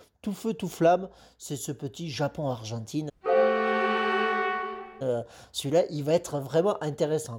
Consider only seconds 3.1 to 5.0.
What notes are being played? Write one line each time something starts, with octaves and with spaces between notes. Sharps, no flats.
A3 F#4 G4 A4 C5 F5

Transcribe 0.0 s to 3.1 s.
tout feu, tout flamme. C'est ce petit Japon-Argentine.